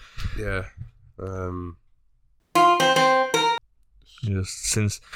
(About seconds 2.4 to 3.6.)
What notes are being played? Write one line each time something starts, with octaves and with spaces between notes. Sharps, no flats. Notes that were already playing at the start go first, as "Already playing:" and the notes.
F4
C4
C4
A#4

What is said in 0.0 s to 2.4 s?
Yeah. Um,